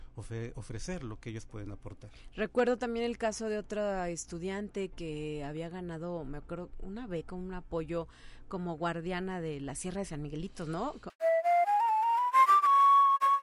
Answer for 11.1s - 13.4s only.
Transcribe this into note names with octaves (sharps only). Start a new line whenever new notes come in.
E5
F5
G#5
A#5
A5
A#5
B5
C6
D6
D6
C#6
C#6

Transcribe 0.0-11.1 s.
ofrecer lo que ellos pueden aportar. Recuerdo también el caso de otra estudiante que había ganado, me acuerdo, una beca, un apoyo como guardián de la Sierra de San Miguelito, ¿no?